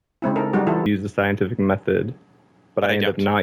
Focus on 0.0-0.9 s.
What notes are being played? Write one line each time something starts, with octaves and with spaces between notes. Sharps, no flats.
C#3 G#3 C4 E4
D#4 A4 A#4
F#3 G3 D#4 F#4 G#4
E3 E4 F4 A4